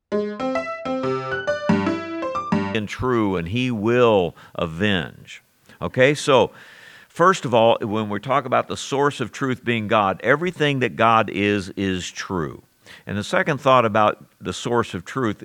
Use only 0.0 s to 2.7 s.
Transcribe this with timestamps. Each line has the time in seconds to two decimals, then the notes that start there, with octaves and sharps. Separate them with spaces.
0.12 G#3
0.40 C4
0.55 E5
0.85 C4
1.03 C3
1.31 F#6
1.47 D5
1.69 G2
1.86 E4
2.22 C5
2.35 D6
2.52 G2